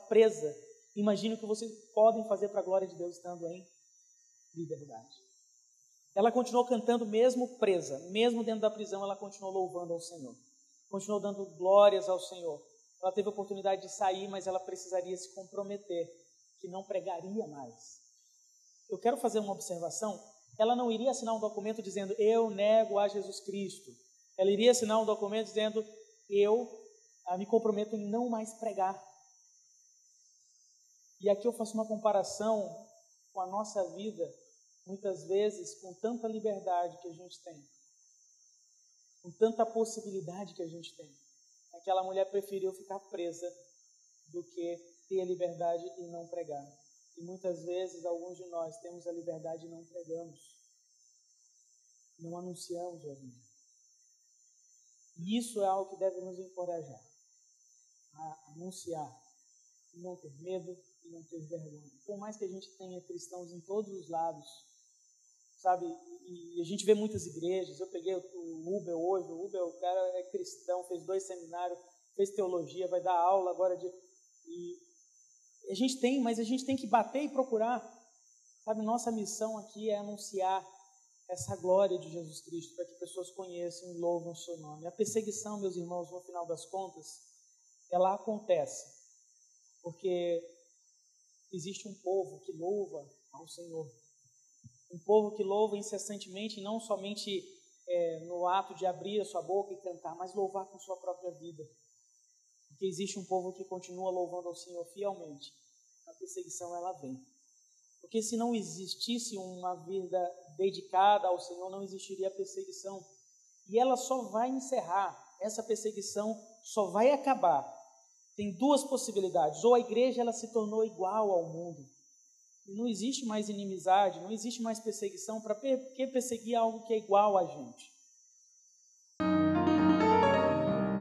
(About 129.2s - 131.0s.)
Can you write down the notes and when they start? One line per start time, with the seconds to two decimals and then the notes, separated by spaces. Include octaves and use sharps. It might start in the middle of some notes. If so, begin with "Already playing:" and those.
Already playing: F#2 D#4
129.33 D#3
129.55 A#3 F4
129.67 D#4
129.78 F#2 D#4
129.89 D#4
130.00 A3 A4
130.11 A#4
130.22 C3 C#5
130.34 D#5
130.45 D#3
130.67 C2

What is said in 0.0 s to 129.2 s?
presa, imagine o que vocês podem fazer para a glória de Deus estando em liberdade. Ela continuou cantando mesmo presa, mesmo dentro da prisão, ela continuou louvando ao Senhor. Continuou dando glórias ao Senhor. Ela teve a oportunidade de sair, mas ela precisaria se comprometer que não pregaria mais. Eu quero fazer uma observação. Ela não iria assinar um documento dizendo eu nego a Jesus Cristo. Ela iria assinar um documento dizendo eu ah, me comprometo em não mais pregar. E aqui eu faço uma comparação com a nossa vida muitas vezes com tanta liberdade que a gente tem, com tanta possibilidade que a gente tem. Aquela mulher preferiu ficar presa do que ter liberdade e não pregar. E muitas vezes, alguns de nós temos a liberdade e não pregamos. Não anunciamos o Evangelho. E isso é algo que deve nos encorajar a anunciar, e não ter medo e não ter vergonha. Por mais que a gente tenha cristãos em todos os lados, sabe? E, a gente vê muitas igrejas. Eu peguei o Uber hoje. O Uber, o cara é cristão, fez dois seminários, fez teologia, vai dar aula agora de. E a gente tem, mas a gente tem que bater e procurar. Sabe, nossa missão aqui é anunciar essa glória de Jesus Cristo para que pessoas conheçam e louvam o seu nome. A perseguição, meus irmãos, no final das contas, ela acontece porque existe um povo que louva ao Senhor. Um povo que louva incessantemente, não somente é, no ato de abrir a sua boca e cantar, mas louvar com sua própria vida. Porque existe um povo que continua louvando ao Senhor fielmente. A perseguição ela vem. Porque se não existisse uma vida dedicada ao Senhor, não existiria perseguição. E ela só vai encerrar, essa perseguição só vai acabar. Tem duas possibilidades. Ou a igreja ela se tornou igual ao mundo. E não existe mais inimizade, não existe mais perseguição. Para que perseguir algo que é igual a gente?